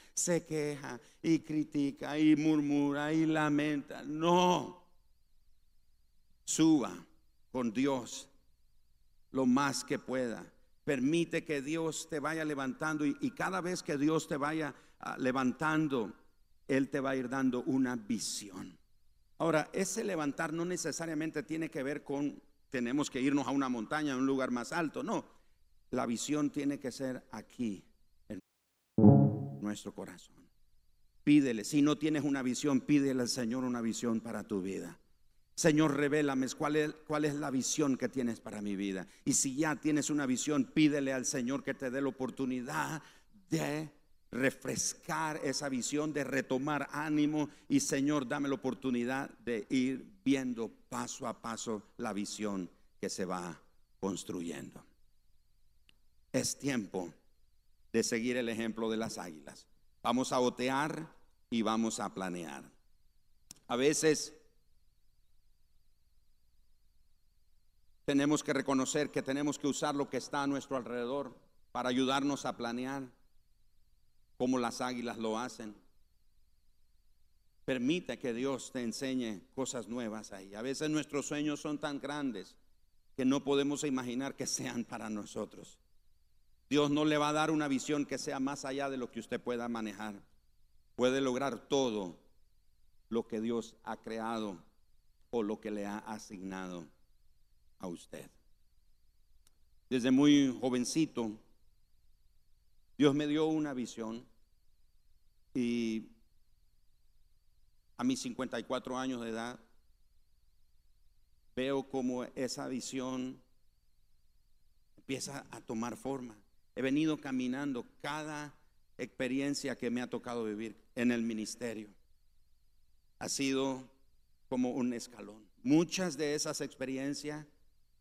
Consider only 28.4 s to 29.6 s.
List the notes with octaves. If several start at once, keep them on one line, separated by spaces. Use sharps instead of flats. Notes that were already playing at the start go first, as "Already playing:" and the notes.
A2
G#2
C#3